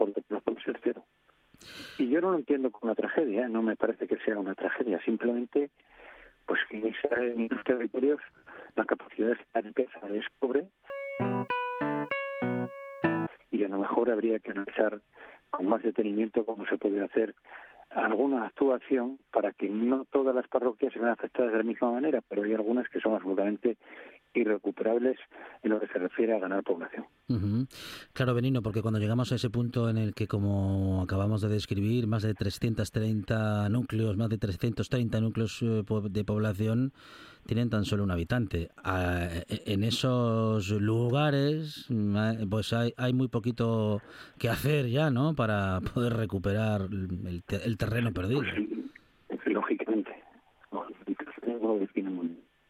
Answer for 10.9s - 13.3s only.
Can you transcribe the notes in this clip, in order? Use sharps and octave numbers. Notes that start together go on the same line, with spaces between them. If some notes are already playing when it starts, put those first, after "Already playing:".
Already playing: C#5
B2 G3 B3
B4
D3 A3 D4
C#5
B2 F#3 B3
A2 E3 B3 E4 D5